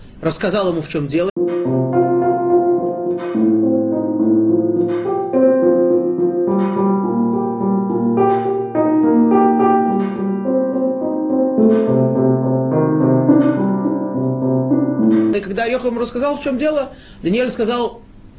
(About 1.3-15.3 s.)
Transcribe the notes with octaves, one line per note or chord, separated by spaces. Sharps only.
F3
C3
F4
F4
F4
F3
F3
A2
C4
D#4
A2
F3
F3
G4
C4
F3
F3
F3
G3
G3
A#2
G4
G3
A#2
G4
G4
D#4
A#3
G4
G4
G3
G3
C4
C4
D#4
C4
A3
C3
C3
C3
D#3
C3
D4
G3
D4
C3
C3
D4
A2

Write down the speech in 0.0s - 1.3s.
рассказал ему, в чем дело.